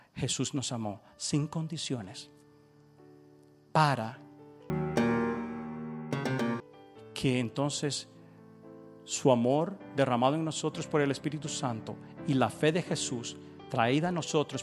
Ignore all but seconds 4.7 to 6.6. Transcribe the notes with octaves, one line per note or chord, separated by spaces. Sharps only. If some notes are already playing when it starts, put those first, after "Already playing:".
Already playing: D#2 D#3 F#3
A#2
C#3
C3
A#2